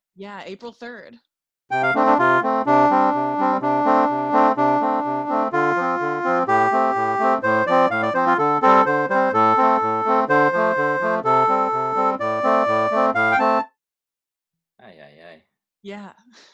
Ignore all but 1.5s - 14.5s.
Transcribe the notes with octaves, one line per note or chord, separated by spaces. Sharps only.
C3 G5
F5
A3 C4 D4
D4
C3 F4
A3 C4
C3 D4
G3 C4
C3
G3 C4
C3 D4
A3 C4
C3
A3 C4
C3 D4
A3 C4
C3
A3 C4
D3 F4
F3 C4
D3
F3 C4
A2 G4
A3 C4
A2
A3 C4
A2 C5
F3 C4 D5
A2 F5
D5
F3 C4 C5
F4
D3 A4
G3 C4 A4
D3 C5
G3 C4 C5
A2 A4
A3 C4
A2
A3 C4
D3 C5
F3 A3
D3
F3 A3
C3 A4
G3 C4
C3
G3 C4
A2 D5
A3 C4
A2
A3 C4
A2 F5
G5
A3 C4 A5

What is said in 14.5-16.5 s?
Oh yeah, yeah. Yeah.